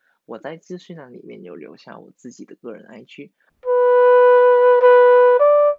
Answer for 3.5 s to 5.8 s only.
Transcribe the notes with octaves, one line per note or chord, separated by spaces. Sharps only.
B4
B4
D5